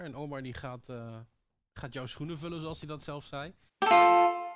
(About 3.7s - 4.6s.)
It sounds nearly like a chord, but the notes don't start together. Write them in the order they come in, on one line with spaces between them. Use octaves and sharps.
G4 A4 F4